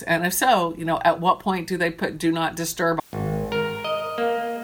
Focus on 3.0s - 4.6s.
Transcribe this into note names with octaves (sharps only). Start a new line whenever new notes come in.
G#1
A#4
D#5
A#3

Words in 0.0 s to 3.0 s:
And if so, you know at what point do they put do not disturb